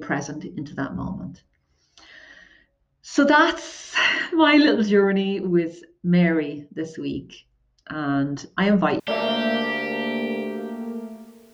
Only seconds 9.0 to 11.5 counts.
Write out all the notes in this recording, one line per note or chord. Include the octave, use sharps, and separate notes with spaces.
D2 A3 A#3 G4 D5 E5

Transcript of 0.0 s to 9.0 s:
present into that moment. So that's my little journey with Mary this week. And I invite